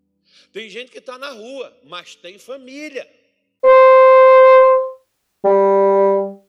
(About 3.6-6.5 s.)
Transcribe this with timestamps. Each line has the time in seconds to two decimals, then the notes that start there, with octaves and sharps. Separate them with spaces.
3.64 C5
5.44 G3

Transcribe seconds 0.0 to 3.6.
Tem gente que está na rua, mas tem família.